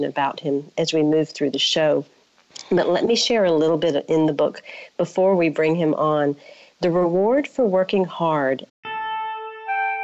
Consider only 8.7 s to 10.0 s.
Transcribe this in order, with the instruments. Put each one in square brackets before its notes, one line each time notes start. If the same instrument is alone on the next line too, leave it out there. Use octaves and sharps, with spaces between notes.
[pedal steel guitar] A4
[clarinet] G5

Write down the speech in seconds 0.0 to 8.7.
about him as we move through the show. But let me share a little bit in the book before we bring him on. The reward for working hard